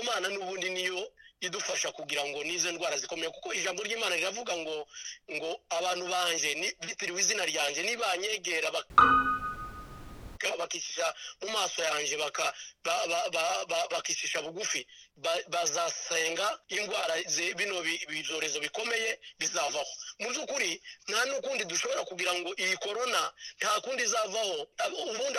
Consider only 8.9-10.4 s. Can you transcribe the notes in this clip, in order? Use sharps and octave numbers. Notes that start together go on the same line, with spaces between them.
D#6 F#6